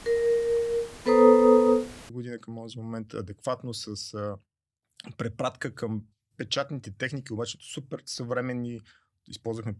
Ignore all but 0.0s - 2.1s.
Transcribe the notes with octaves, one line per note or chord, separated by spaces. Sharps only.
A#4
B3 A4 B4 C5 A#5 D#6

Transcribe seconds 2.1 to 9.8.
година към този момент, адекватно с а, препратка към печатните техники, обаче супер съвременни използвахме